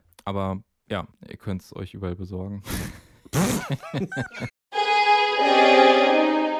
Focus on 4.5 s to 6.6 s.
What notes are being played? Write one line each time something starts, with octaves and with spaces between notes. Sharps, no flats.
G#4 B4
C4 C#4 G4 G#4 D5 D#5
D#4